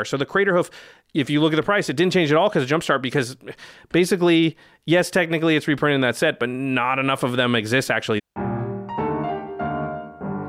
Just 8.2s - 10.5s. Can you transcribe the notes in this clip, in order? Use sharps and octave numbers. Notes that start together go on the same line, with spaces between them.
C2 A#2 G3
A#5
D#2 D3 A3 D#4 A4 A5
F5
G4 G5
D#2 D3 A3 D#4 F5 F6
G1 G2 D3 G3